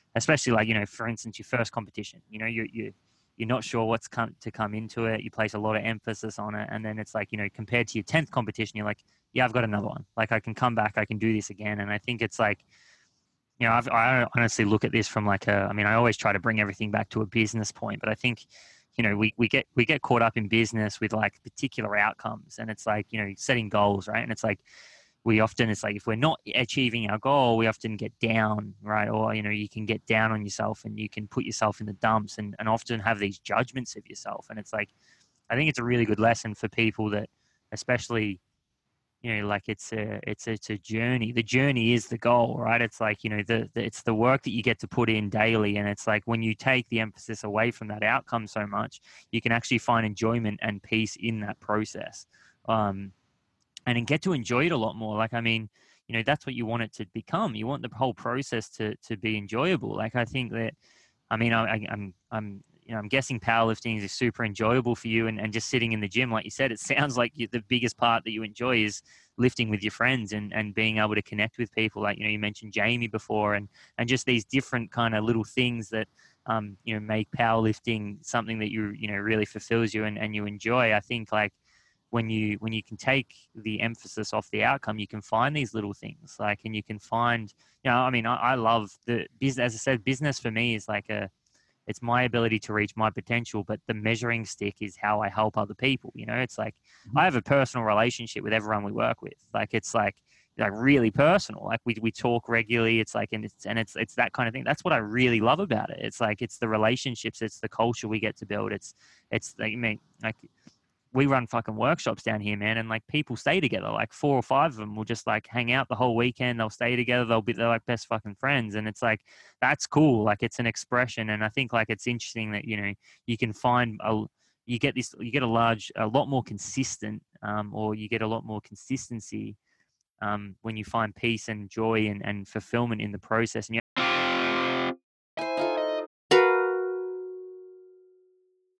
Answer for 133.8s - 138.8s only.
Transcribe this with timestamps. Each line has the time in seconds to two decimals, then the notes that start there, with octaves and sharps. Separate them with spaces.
133.98 C4 F4 G4
135.39 E4 C5 G#5
135.57 D#4 F4 A4
135.78 D#5
136.31 F#4 A#4 B4 F5